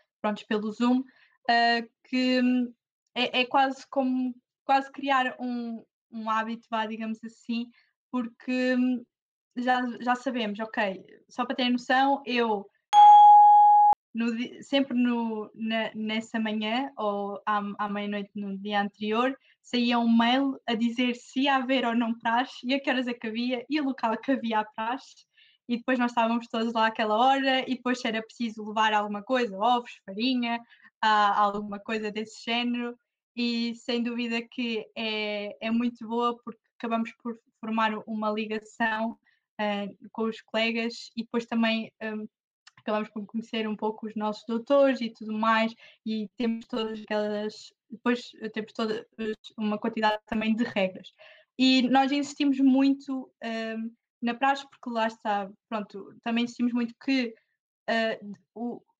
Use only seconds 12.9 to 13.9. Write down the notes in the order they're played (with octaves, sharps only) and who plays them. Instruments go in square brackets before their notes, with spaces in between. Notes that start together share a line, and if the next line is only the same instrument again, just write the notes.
[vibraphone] G#5